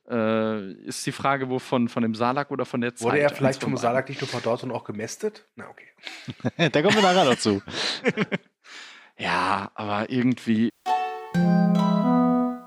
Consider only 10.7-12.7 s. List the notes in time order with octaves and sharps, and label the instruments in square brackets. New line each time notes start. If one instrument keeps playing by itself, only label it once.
[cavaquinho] F#4 A4 A5
[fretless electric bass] F3 [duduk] G#3 [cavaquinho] G5
[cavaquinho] E5 B5
[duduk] B3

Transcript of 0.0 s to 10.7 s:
Äh, ist die Frage, wovon? Von dem Salak oder von der Zeit? Wurde er vielleicht vom. Salak nicht nur verdaut, sondern auch gemästet? Na, okay. da kommen wir nachher noch zu. Ja, aber irgendwie